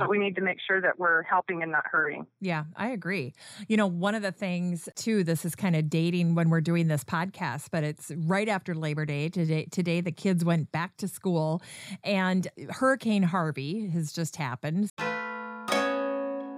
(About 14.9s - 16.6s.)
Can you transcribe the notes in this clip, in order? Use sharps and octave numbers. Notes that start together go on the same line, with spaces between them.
A3 F4 B4
B3 C#4 F#4 C#5 D#6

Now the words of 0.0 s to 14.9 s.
But we need to make sure that we're helping and not hurting. Yeah, I agree. You know, one of the things too, this is kind of dating when we're doing this podcast, but it's right after Labor Day. Today today the kids went back to school and Hurricane Harvey has just happened.